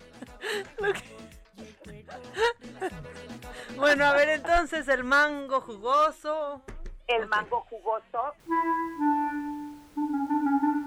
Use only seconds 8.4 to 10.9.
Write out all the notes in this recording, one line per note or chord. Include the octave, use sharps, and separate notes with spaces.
E4
D4
D4
C#4
D4
C#4
D4